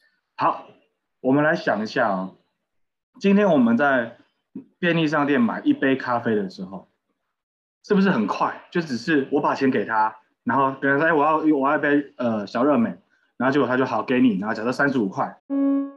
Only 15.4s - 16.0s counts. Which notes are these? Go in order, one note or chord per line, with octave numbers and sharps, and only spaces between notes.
C#4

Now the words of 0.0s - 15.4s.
好，我们来想一下哦。今天我们在便利商店买一杯咖啡的时候，是不是很快？就只是我把钱给他。然后跟他说：“，我要我要一杯呃小热美。”然后结果他就好给你，然后假设三十五块，